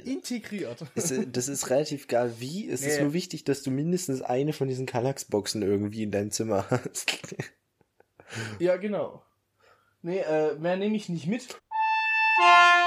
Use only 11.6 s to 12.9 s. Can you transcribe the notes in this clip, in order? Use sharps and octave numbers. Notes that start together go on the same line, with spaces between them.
A5
F4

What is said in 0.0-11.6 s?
Integriert. Das ist, das ist relativ egal wie. Es ist Nee. nur wichtig, dass du mindestens eine von diesen Kallax-Boxen irgendwie in deinem Zimmer hast. Ja, genau. Nee, äh, mehr nehme ich nicht mit.